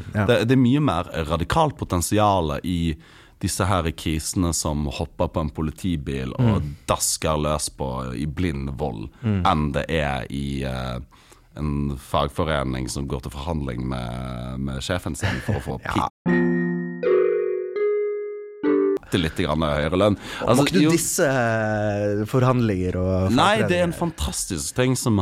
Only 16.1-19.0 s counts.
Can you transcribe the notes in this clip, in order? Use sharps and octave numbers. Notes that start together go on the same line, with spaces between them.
F3 B3 F4 A#6
F#4 G#4 A#4 B4
G#4
D4 G4 A4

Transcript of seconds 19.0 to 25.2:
bitte litt høyere lønn. Må Altså, ikke du disse eh, forhandlinger og Nei, det er en fantastisk ting som